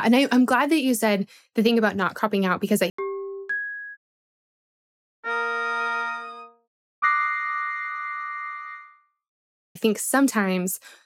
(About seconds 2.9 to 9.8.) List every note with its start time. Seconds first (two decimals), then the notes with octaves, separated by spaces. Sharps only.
2.98 G4
3.49 G#6
5.25 A#3 A#4 D#6
7.02 D6 D#6 F#6 A#6 C7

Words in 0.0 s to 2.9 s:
And I, am glad that you said the thing about not cropping out because I